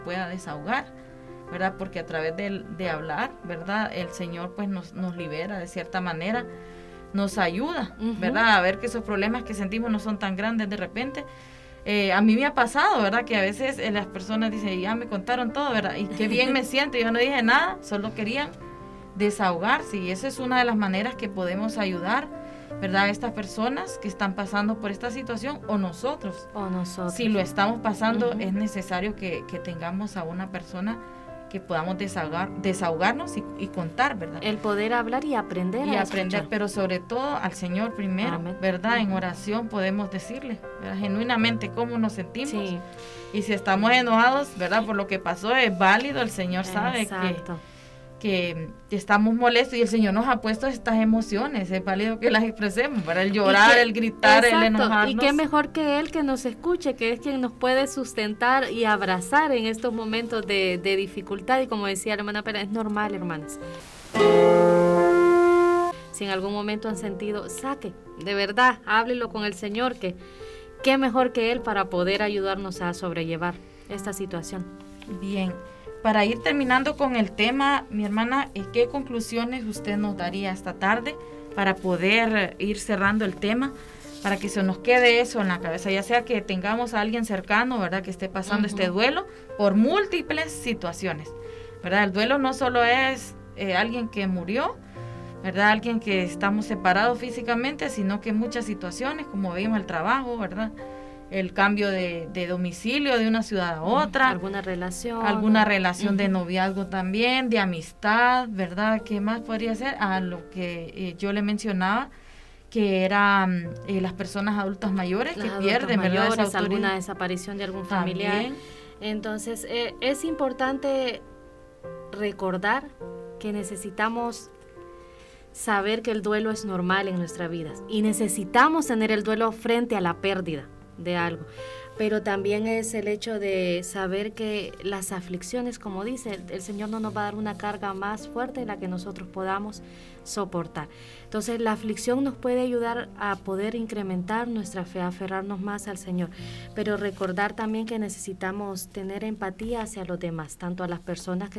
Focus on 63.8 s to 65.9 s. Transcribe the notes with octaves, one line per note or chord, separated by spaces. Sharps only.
F3 A3 G#4
F4